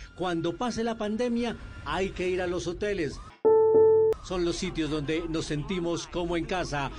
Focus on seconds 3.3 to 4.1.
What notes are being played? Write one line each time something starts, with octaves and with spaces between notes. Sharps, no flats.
A4
A4